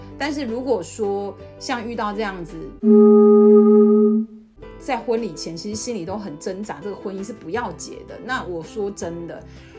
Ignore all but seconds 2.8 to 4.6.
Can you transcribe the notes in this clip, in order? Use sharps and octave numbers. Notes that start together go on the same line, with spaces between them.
A3 G#4